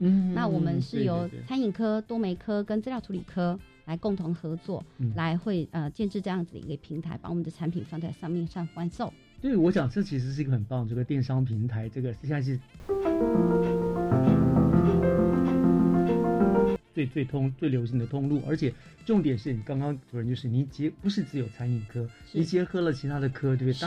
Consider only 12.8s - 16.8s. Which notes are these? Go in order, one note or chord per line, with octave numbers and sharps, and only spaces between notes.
G4
E4
A#3
F3
A#4
A#4
A#4
F4
C3
E2
C3
E2
F3
G4
C5
F3
C4
C4
F3
F3
F4
A#3
F4
G3
A#4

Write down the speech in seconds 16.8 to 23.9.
最最通最流行的通路，而且重点是你刚刚主任就是你结不是只有餐饮科，你结合了其他的科，对不对？